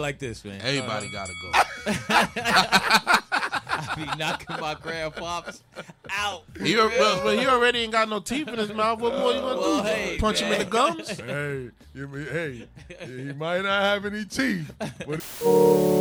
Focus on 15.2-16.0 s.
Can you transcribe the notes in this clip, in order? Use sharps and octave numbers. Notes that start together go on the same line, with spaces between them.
D2 D3 F#3 A#4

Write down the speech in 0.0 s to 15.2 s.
like this, man. Everybody Uh, gotta go. I be knocking my grandpops out. He, well, well, he already ain't got no teeth in his mouth. What more you gonna Well, do? hey, Punch him in the gums? hey, you mean, hey, he might not have any teeth, but